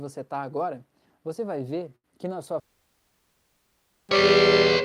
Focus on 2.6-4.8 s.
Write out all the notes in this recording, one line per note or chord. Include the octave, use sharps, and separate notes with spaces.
E2 G3 B4 C#5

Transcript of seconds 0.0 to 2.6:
você está agora, você vai ver que na sua